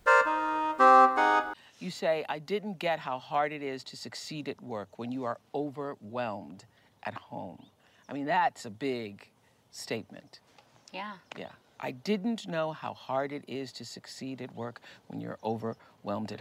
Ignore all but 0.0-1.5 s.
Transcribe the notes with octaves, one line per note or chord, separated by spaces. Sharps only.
A#4 C5 D5
D#4
C4 G4
D#4 G#4 F#5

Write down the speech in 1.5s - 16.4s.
You say, I didn't get how hard it is to succeed at work when you are overwhelmed at home. I mean, that's a big statement. Yeah. Yeah. I didn't know how hard it is to succeed at work when you're overwhelmed at